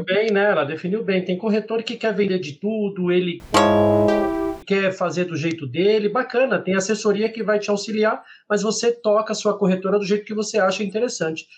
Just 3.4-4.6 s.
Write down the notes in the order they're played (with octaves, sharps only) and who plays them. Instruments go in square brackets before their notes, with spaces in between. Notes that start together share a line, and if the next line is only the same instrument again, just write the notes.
[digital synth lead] G#2 [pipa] F3 C#5 [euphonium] G#3 [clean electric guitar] E4
[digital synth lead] G4